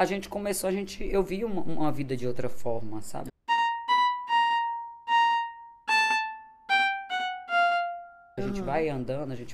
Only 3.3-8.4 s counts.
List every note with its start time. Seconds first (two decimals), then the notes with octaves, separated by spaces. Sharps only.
3.49 A#5
3.88 B5
4.29 A#5
5.09 A#5
5.89 A5
6.70 G5
7.10 F#5
7.50 F5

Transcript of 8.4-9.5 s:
A uhum. gente vai andando, a gente